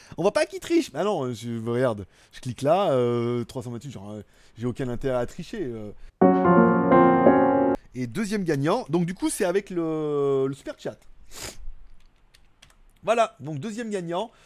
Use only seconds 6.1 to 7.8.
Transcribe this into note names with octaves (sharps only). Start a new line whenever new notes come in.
F#3 C#4 F#4
F3 F4
A#3
F3 C4 C5
C#4 F#4 C#5